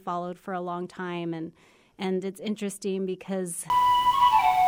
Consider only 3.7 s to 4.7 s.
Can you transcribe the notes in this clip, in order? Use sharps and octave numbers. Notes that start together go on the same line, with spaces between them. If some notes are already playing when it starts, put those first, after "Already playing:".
Already playing: B5
C#6
B5
A5
G5
F#5